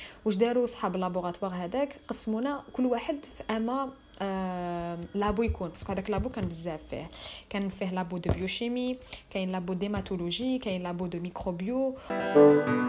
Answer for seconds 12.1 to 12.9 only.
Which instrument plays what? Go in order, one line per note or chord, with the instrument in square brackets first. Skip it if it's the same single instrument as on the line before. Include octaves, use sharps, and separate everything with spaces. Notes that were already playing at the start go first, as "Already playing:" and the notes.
Already playing: [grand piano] G3 B3 E4
G3
[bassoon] D3 [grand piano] B3
[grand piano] B3
B2